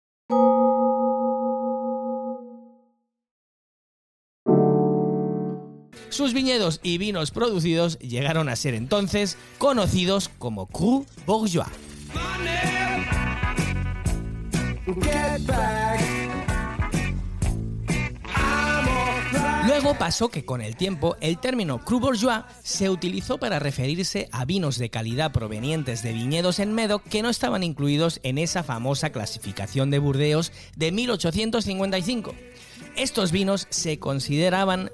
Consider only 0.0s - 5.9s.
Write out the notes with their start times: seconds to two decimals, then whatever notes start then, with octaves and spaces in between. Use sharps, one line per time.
0.30 A#3 B4 C5 G#5 D#6
4.46 D3 F#3 A3 D#4 G4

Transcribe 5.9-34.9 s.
Sus viñedos y vinos producidos llegaron a ser entonces conocidos como cru bourgeois. Luego pasó que con el tiempo el término cru bourgeois se utilizó para referirse a vinos de calidad provenientes de viñedos en Medoc que no estaban incluidos en esa famosa clasificación de Burdeos de 1855. Estos vinos se consideraban